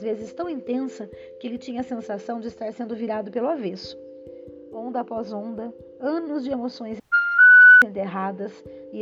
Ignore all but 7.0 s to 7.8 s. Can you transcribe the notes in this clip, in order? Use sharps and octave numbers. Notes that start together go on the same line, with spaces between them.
F6
F#6